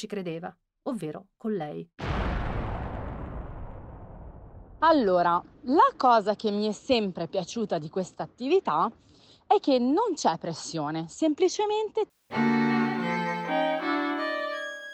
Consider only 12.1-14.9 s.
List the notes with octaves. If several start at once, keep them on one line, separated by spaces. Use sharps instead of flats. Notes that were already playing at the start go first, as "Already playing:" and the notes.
D3 A#3 F#4 G4 A4
F3 A4 G6
C#4 D#4 G5
D4 E4 F#4
D5 D#5
G#6